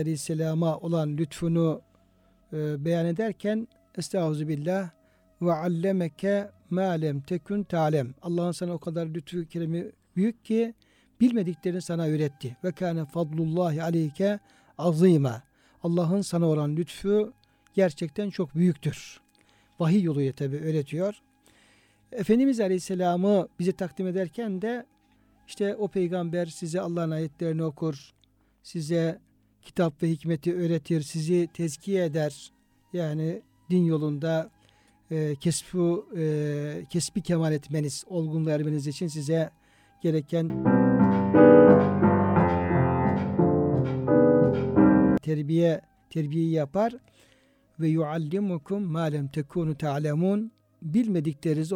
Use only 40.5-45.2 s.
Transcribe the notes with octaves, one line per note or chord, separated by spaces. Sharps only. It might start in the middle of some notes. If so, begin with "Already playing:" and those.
Already playing: C2
B2 G3 C4
G2
D#3 B3 D4 G#4
G1
G2 F3
F2
C3 F3
G1
F2 D3 F3
C3
D#3 B3 D4 G#4
F1
D#2 D#3 G3 C4